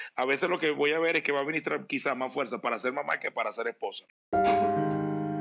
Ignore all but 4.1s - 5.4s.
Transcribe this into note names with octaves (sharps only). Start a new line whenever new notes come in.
G3 F5
G#2
G#2
D#3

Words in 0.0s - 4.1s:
A veces lo que voy a ver es que va a administrar quizá más fuerza para ser mamá que para ser esposa.